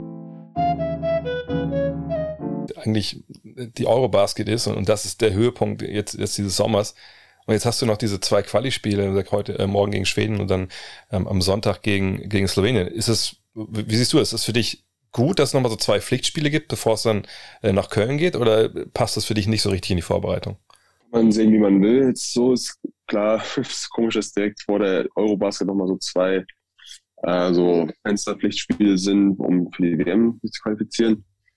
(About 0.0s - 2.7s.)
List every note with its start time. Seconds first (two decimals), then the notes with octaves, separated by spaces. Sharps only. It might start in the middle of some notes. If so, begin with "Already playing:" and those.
Already playing: E3 A3 C4 E4
0.56 D#2 C#3 E3 F5
0.78 E5
1.01 E5
1.24 B4
1.47 D#2 C#3 E3 B4
1.71 C#5
2.10 E5
2.15 D#5
2.39 D3 F3 A3 C#4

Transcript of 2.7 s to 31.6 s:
eigentlich die Eurobasket ist und, und das ist der Höhepunkt jetzt, jetzt dieses Sommers. Und jetzt hast du noch diese zwei Quali-Spiele, heute, äh, morgen gegen Schweden und dann ähm, am Sonntag gegen, gegen Slowenien. Ist es, wie siehst du das? Ist es für dich gut, dass es nochmal so zwei Pflichtspiele gibt, bevor es dann äh, nach Köln geht oder passt das für dich nicht so richtig in die Vorbereitung? Man sehen, wie man will. Jetzt so ist klar, es ist komisch, dass direkt vor der Eurobasket nochmal so zwei also Fensterpflichtspiele sind, um für die WM sich zu qualifizieren.